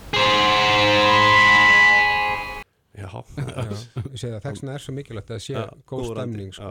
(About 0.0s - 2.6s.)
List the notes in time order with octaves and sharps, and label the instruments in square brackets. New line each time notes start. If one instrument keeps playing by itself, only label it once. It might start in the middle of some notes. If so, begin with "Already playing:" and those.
[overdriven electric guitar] G#4 C5
[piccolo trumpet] B5